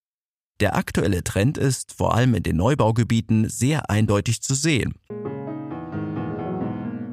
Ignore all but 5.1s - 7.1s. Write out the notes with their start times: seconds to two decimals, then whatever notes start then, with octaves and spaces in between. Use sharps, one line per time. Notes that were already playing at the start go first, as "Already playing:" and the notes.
Already playing: A#2 G#3
5.25 C#3
5.47 D#4
5.71 E2
5.92 G#2 D#3
6.16 E2 A#2
6.30 G#3
6.38 E2
6.46 F#3
6.61 G#2 B2
6.84 A#3